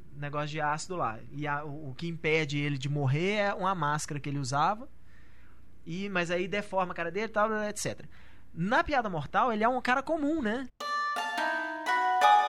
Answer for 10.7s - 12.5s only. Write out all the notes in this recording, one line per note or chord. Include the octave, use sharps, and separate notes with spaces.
D5
F5 A5
D#4 E4
F#4 F#5 B5
D5 F#5 G#5 D#6